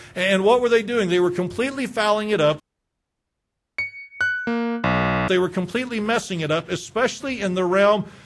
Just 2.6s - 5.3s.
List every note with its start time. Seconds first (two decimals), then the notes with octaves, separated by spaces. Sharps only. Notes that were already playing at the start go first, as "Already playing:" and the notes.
3.78 C#7
4.21 F#6
4.47 A#3
4.84 B1